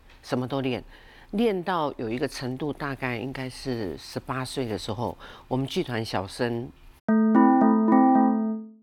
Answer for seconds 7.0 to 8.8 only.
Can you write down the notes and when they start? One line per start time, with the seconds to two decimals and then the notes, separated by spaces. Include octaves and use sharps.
7.09 A3
7.35 C4 E4
7.61 A3
7.88 C4 E4
8.15 A3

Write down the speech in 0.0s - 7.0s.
什么都练，练到有一个程度，大概应该是十八岁的时候，我们剧团小生，